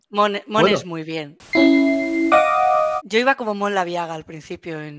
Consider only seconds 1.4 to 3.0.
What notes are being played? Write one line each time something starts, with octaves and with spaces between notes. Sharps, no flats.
C#4 E4 C7
D#5 F5 F#5 D6 D#6